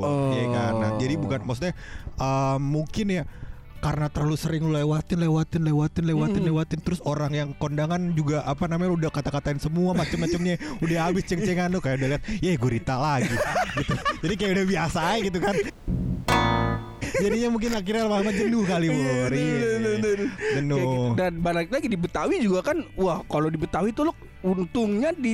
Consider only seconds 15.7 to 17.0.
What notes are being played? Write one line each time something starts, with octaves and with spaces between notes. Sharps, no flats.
F1 B1 F2
A1 A#2 D#3 B3 C4